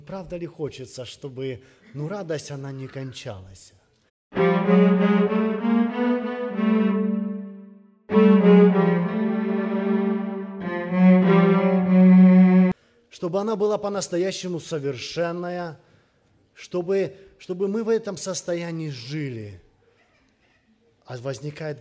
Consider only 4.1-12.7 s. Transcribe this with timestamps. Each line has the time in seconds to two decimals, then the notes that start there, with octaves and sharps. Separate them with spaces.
4.35 F3 G3
4.66 F#3 G#3
4.98 F#3 G#3
5.29 G3 A3
5.60 G#3 A#3
5.91 A3 B3
6.23 A3 B3
6.54 G3 A3
8.11 G3 A3
8.42 F#3 G#3
8.74 F3 G3
9.05 G3 A3
10.63 F3
10.94 F#3
11.25 F3 G3
11.56 F#3
11.87 F#3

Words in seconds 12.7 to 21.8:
Чтобы она была по-настоящему совершенная, чтобы, чтобы мы в этом состоянии жили. А возникает